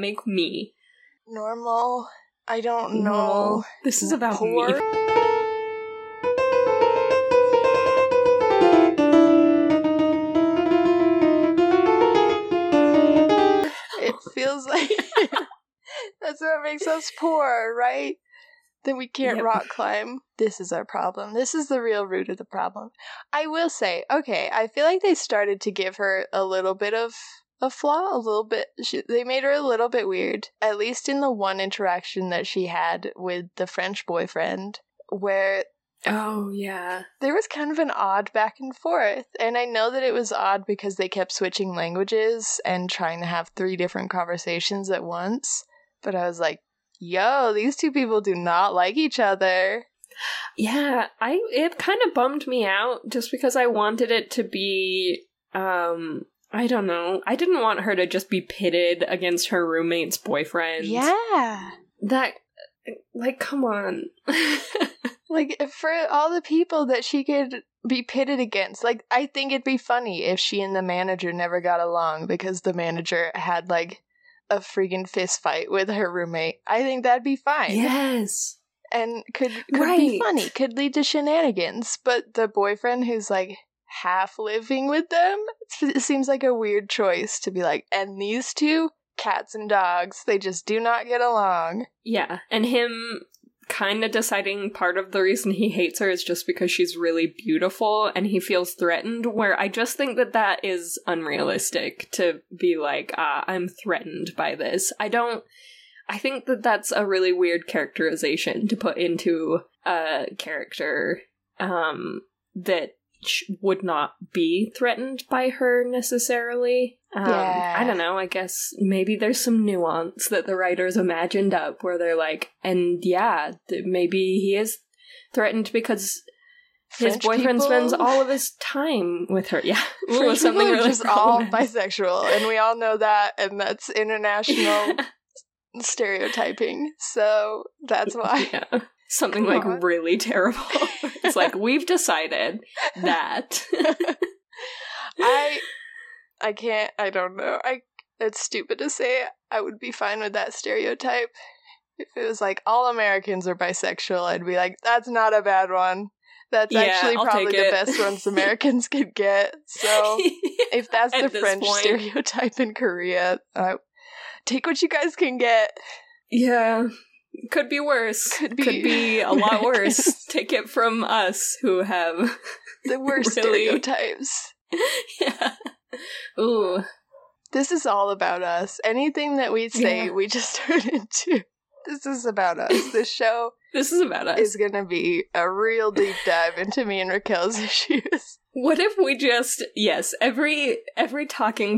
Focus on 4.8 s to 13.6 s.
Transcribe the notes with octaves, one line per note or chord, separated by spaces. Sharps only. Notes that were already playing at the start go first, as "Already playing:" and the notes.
Already playing: A4
A4
A4
A#4
A4
B4
C5
B4
A4
A#4
C5
C5
B4
A#4
C5
C5
C5
C5
B4
B4
A4
G4
F4
E4
D4
E4
E4
D#4
D#4
D#4
D#4
E4
F4
E4
F4
F4
E4
D#4
E4
F4
F#4
A4
A#4
G#4
G#4
F4
D4
D#4
D#4
G#4
G4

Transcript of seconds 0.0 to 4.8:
make me? Normal. I don't know. This is about poor.